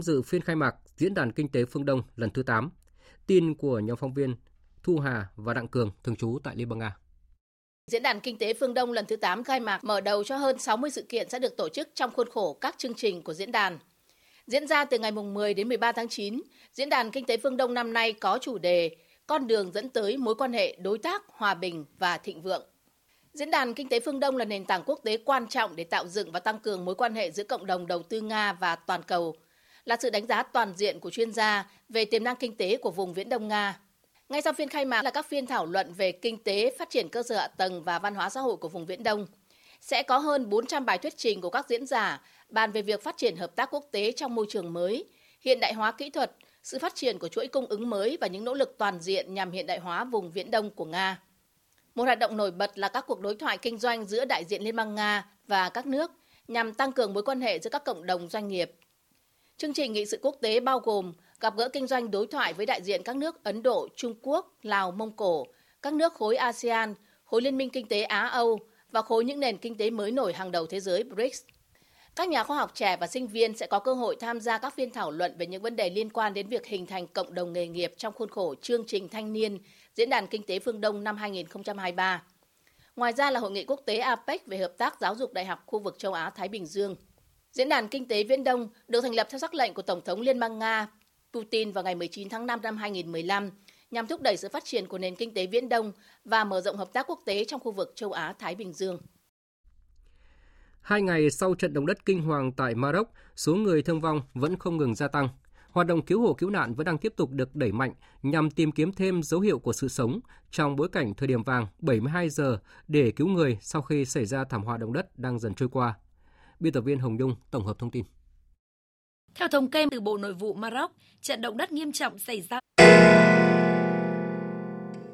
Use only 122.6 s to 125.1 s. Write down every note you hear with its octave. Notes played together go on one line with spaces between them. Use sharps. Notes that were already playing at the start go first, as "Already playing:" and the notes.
C3 F3 G#3 A#3 B3